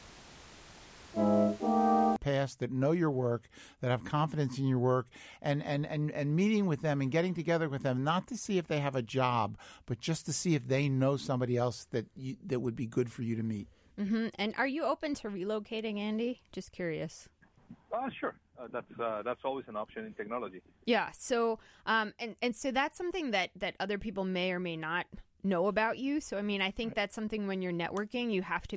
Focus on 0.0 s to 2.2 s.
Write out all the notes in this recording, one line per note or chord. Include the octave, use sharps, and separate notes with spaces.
G#2 G#3 E4
A3 A#3 D#4 G4